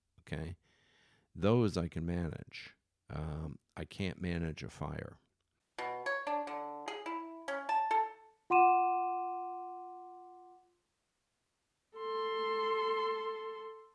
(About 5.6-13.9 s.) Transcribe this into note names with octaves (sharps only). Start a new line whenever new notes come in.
B2
C#5
D4
D3
G#4
E4
C#4
A5
A4
F4 F#5 C6 D6 D#7 E7
A4 C6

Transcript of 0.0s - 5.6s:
Okay, those I can manage. um, I can't manage a fire.